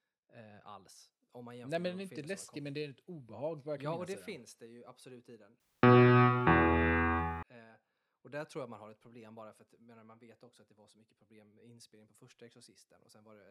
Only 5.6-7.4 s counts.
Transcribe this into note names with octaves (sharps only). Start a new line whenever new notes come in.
B2
E2